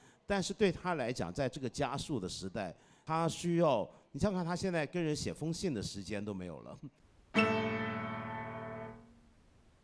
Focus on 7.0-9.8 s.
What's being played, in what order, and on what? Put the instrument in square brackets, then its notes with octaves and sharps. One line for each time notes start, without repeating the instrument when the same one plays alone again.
[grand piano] D#1 G2 A3 A4 E6 E7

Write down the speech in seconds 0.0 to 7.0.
但是对他来讲，在这个加速的时代。他需要你想看， 他现在跟人写封信的时间都没有了，